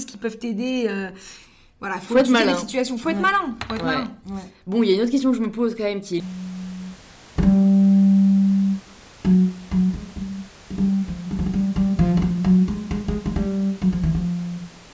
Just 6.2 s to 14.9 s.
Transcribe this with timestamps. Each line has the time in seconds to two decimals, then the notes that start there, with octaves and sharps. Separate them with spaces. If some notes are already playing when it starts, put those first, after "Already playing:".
Already playing: F#3
7.38 F#3
7.43 G3
9.25 F#3
9.71 F#3
9.94 G#3
10.16 G3
10.70 F#3
10.78 G3
11.08 F3
11.31 G3
11.39 F3
11.46 F#3
11.54 G3
11.76 G3
11.99 F3
12.17 F#3
12.22 F3
12.44 F#3
12.68 G#3
12.91 G#3
13.08 G#3
13.26 G#3
13.36 G3
13.82 F#3
13.93 F3
14.04 E3
14.15 F3